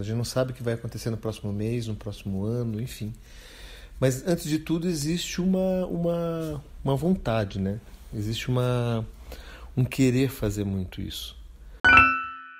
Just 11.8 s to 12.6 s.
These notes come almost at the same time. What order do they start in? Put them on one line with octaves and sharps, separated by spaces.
F#6 D7 E6 E7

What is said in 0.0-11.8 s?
A gente não sabe o que vai acontecer no próximo mês, no próximo ano, enfim. Mas antes de tudo existe uma, uma, uma vontade, né? Existe uma, um querer fazer muito isso.